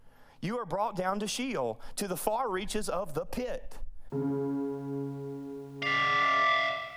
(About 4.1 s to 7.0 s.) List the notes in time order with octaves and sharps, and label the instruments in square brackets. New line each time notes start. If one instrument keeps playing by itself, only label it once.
[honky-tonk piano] C#3
[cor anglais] D5 [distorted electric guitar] E5 F5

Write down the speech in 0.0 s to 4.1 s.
you are brought down to Sheol, to the far reaches of the pit.